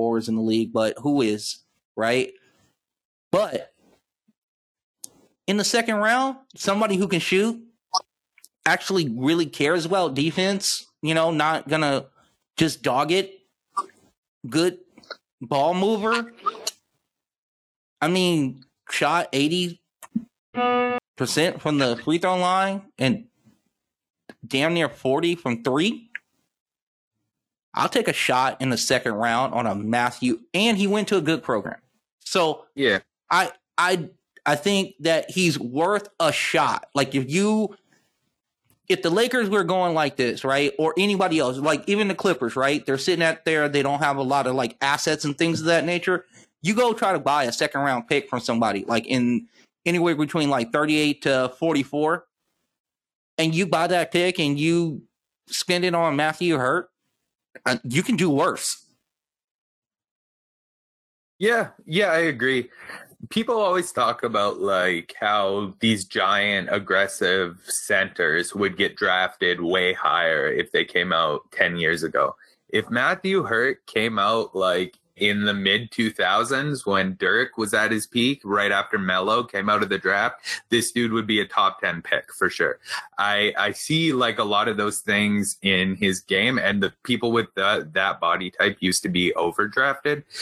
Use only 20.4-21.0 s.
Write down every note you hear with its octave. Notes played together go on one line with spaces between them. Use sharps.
B3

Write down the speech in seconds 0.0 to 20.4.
forwards in the league, but who is, right? But in the second round, somebody who can shoot actually really cares about defense, you know, not gonna just dog it. Good ball mover. I mean, shot 80%